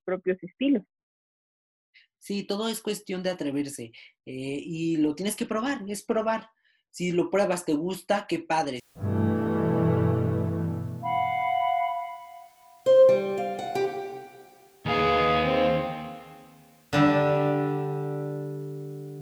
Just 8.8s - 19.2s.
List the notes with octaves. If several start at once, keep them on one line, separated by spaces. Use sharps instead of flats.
G2 B2 E3 A3
F5 F#5 B5
C5
G3
F5
F#5
G4
D#2 G#4 B4 F5
C4
D3 G3 G4 E5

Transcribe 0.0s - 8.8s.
propios estilos. Sí, todo es cuestión de atreverse eh, y lo tienes que probar, es probar. Si lo pruebas, te gusta, qué padre.